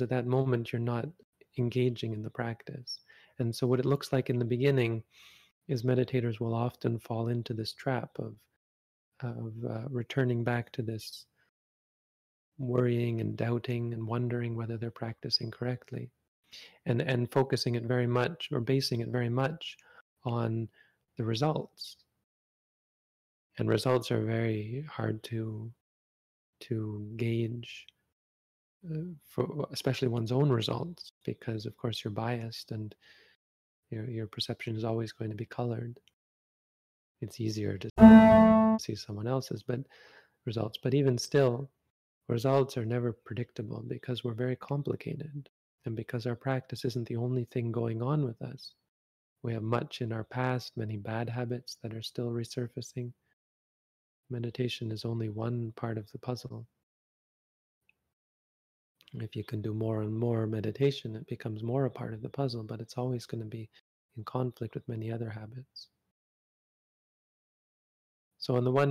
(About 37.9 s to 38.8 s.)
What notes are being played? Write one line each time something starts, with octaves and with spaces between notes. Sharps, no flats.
A3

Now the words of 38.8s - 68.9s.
see someone else's but results. But even still results are never predictable because we're very complicated and because our practice isn't the only thing going on with us. We have much in our past many bad habits that are still resurfacing. Meditation is only one part of the puzzle. If you can do more and more meditation, it becomes more a part of the puzzle, but it's always going to be in conflict with many other habits. So, on the one